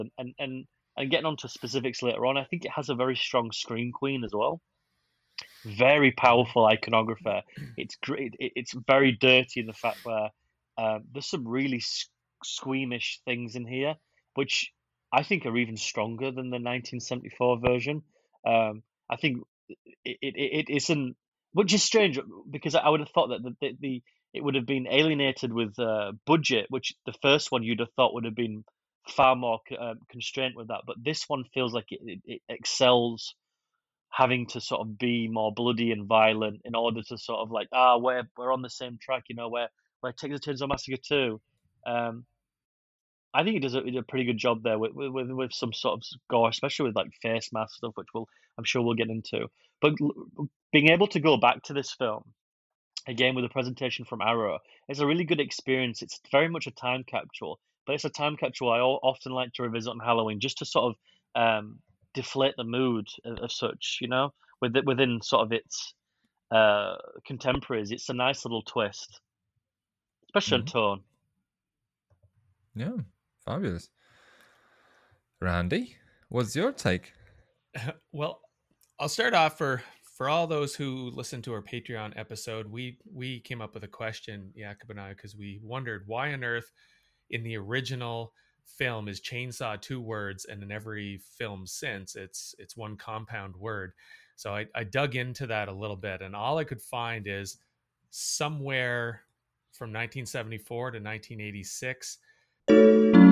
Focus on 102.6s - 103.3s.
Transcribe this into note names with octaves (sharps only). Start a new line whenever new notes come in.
A3 D#4 F#4 A4 C#5
F#3 A3 C#4 E4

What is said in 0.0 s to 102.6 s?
And, and, and, and getting onto specifics later on, I think it has a very strong scream queen as well. very powerful iconographer. It's great. It's very dirty in the fact where um, there's some really squeamish things in here, which I think are even stronger than the 1974 version. Um, I think it, it, it isn't, which is strange because I would have thought that the, the, the it would have been alienated with uh, budget, which the first one you'd have thought would have been far more um, constraint with that. But this one feels like it, it, it, excels having to sort of be more bloody and violent in order to sort of like ah we're we're on the same track, you know, where where Texas Chainsaw Massacre two. Um, I think he does a, a pretty good job there with, with with some sort of gore, especially with like face mask stuff, which we'll I'm sure we'll get into. But being able to go back to this film again with a presentation from Arrow is a really good experience. It's very much a time capsule, but it's a time capsule I often like to revisit on Halloween just to sort of um, deflate the mood of, such, you know, with within sort of its uh, contemporaries. It's a nice little twist, especially mm-hmm. on tone. Yeah, fabulous. Randy, what's your take? well, I'll start off for for all those who listened to our Patreon episode. We we came up with a question, Jakub and I, because we wondered why on earth in the original film is chainsaw two words and in every film since it's it's one compound word so I, I dug into that a little bit and all i could find is somewhere from 1974 to 1986